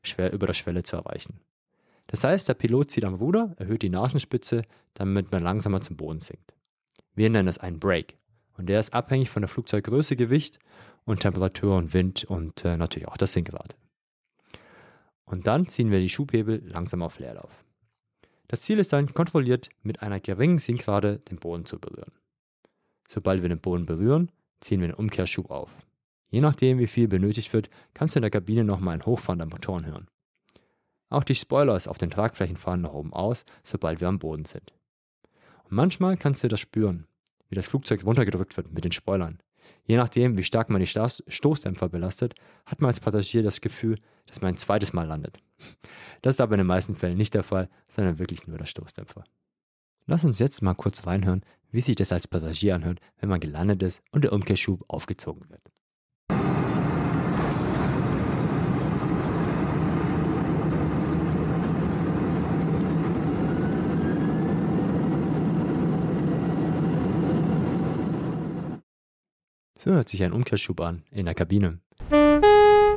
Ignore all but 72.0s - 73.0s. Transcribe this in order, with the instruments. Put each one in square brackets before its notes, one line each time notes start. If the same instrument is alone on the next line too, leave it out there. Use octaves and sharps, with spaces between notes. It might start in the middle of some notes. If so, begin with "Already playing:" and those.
[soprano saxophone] D4
G#4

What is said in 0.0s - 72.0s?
über der Schwelle zu erreichen. Das heißt, der Pilot zieht am Ruder, erhöht die Nasenspitze, damit man langsamer zum Boden sinkt. Wir nennen es einen Break und der ist abhängig von der Flugzeuggröße, Gewicht und Temperatur und Wind und äh, natürlich auch das Sinkrate. Und dann ziehen wir die Schubhebel langsam auf Leerlauf. Das Ziel ist dann, kontrolliert mit einer geringen Sinkrate den Boden zu berühren. Sobald wir den Boden berühren, ziehen wir den Umkehrschub auf. Je nachdem, wie viel benötigt wird, kannst du in der Kabine nochmal ein Hochfahren der Motoren hören. Auch die Spoilers auf den Tragflächen fahren nach oben aus, sobald wir am Boden sind. Und manchmal kannst du das spüren, wie das Flugzeug runtergedrückt wird mit den Spoilern. Je nachdem, wie stark man die Stoßdämpfer belastet, hat man als Passagier das Gefühl, dass man ein zweites Mal landet. Das ist aber in den meisten Fällen nicht der Fall, sondern wirklich nur der Stoßdämpfer. Lass uns jetzt mal kurz reinhören, wie sich das als Passagier anhört, wenn man gelandet ist und der Umkehrschub aufgezogen wird. So hört sich ein Umkehrschub an in der Kabine.